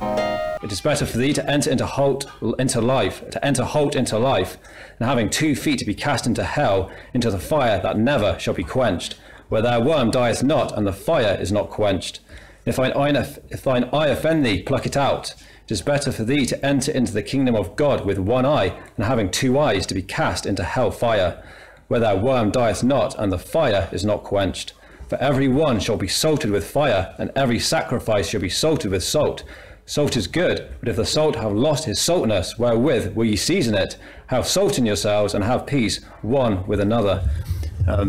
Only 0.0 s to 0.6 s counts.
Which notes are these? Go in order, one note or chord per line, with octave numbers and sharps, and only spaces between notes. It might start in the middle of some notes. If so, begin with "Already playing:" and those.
Already playing: B2 G#3 C4 D#4
D#5 F5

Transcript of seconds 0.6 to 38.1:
It is better for thee to enter into halt into life, to enter halt into life, and having two feet to be cast into hell, into the fire that never shall be quenched, where their worm dieth not, and the fire is not quenched. If thine eye, if thine eye offend thee, pluck it out. It is better for thee to enter into the kingdom of God with one eye, than having two eyes to be cast into hell fire, where their worm dieth not, and the fire is not quenched. For every one shall be salted with fire, and every sacrifice shall be salted with salt. Salt is good, but if the salt have lost his saltness, wherewith will ye season it? Have salt in yourselves, and have peace one with another. Um,